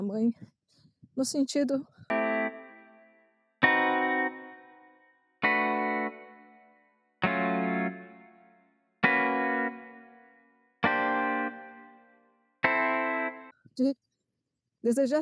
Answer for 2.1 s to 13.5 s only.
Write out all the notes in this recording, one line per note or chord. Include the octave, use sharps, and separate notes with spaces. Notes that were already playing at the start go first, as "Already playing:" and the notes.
Already playing: A3 C4 E4 G4
C4 D#4 F#4 B4
A3 D4 F#4 B4
F#3 A3 C#4 F4
A#3 C#4 F#4 B4
A#3 D4 G4 C5
C4 E4 A4 C5